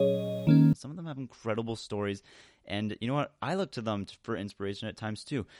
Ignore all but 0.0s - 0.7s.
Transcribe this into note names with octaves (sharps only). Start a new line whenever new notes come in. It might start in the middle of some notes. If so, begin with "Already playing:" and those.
Already playing: A#2 F#3 C#4 G#4 C#5 D#5
D#3 A#3 C#4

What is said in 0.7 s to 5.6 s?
Some of them have incredible stories. And you know what? I look to them for inspiration at times too.